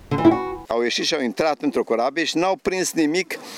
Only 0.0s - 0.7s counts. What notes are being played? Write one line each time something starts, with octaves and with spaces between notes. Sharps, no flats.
D3
E3
E4
F#4